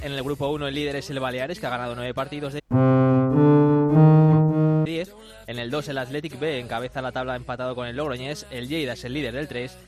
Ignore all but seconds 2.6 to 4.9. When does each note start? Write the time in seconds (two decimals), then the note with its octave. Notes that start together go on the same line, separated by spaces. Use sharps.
2.73 C3
3.32 D3
3.91 D#3
4.50 D#3